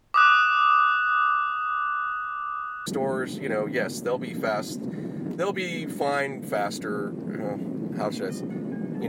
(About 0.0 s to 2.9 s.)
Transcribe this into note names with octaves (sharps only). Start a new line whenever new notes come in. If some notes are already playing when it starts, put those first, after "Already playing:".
D6 D#6 F#6